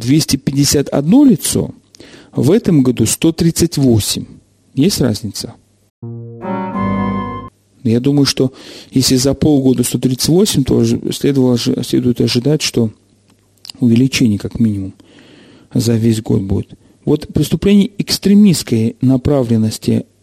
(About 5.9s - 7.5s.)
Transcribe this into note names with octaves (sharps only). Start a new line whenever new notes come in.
A#2
F#3 G3 C#4
G#1 F#2 G3 B3 C6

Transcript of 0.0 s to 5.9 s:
251 лицо, в этом году 138. Есть разница?